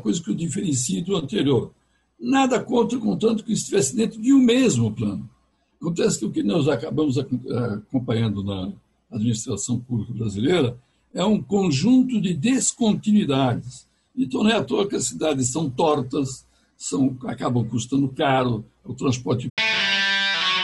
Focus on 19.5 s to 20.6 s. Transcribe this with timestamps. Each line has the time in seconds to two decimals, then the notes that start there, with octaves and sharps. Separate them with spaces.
19.58 A3
19.72 F#3
19.79 G3
20.34 E3
20.41 F#3